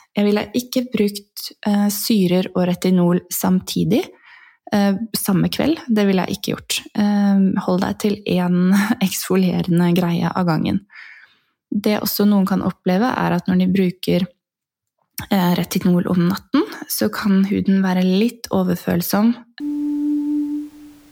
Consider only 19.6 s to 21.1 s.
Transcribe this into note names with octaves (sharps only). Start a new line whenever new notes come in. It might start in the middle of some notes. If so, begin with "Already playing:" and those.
Already playing: D4